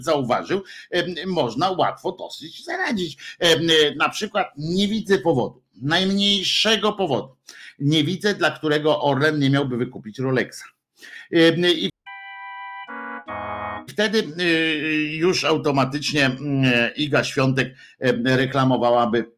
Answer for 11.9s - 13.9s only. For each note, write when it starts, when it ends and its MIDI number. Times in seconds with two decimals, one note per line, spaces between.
12.06 12.83 79
12.06 12.83 83
12.88 13.17 58
12.88 13.17 61
12.88 13.17 71
13.28 13.77 40
13.28 13.77 44
13.28 13.77 56
13.28 13.77 75
13.28 13.77 85